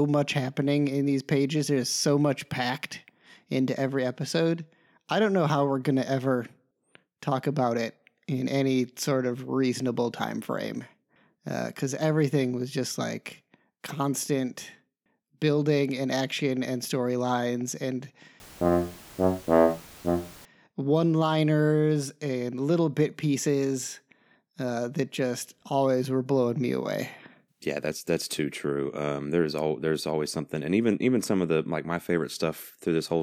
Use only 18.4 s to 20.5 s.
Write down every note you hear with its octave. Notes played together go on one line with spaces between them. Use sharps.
F2
F#2
E2
F2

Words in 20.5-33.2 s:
one liners and little bit pieces uh, that just always were blowing me away. Yeah, that's that's too true. Um, there's all there's always something, and even even some of the like my favorite stuff through this whole